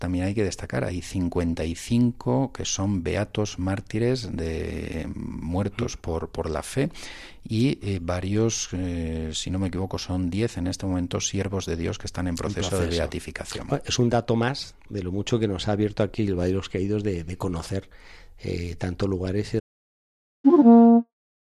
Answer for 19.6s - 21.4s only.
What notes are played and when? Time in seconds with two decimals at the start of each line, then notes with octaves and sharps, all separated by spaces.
20.45 C#4
20.51 F4
20.57 D4
20.63 A#3